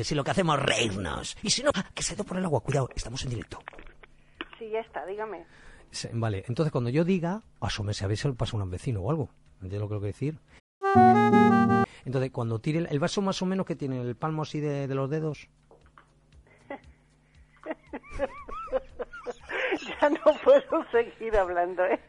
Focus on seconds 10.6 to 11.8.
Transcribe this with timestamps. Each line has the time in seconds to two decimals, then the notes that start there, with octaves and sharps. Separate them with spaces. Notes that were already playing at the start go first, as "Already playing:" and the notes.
10.83 G4
10.95 A#2 F#4
11.14 G#4
11.31 G3 A#3 G#4
11.50 G4
11.68 A#2 G4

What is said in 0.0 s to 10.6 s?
Si lo que hacemos es reírnos. Y si no, ¡ah! que se ha ido por el agua. Cuidado, estamos en directo. Sí, ya está, dígame. Vale, entonces cuando yo diga, asómese a ver si le pasa a un vecino o algo. ¿Entiendes lo que quiero decir?